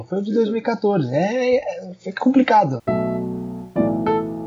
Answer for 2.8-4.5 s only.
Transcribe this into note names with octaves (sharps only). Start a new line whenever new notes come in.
B1 B2 F#3 A3 E5
B1 A2 E3 D5
A4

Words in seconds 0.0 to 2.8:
Foi o de 2014. É, é, foi complicado.